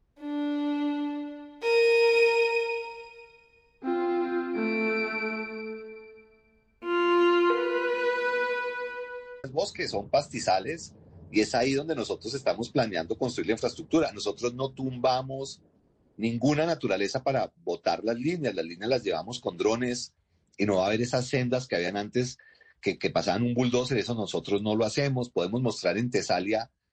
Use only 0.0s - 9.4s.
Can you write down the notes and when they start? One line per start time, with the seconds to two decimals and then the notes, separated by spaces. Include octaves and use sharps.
0.19 D4
1.62 A#4 D#7
3.83 C4 F4
4.56 A3 D7
6.84 F4
7.55 B4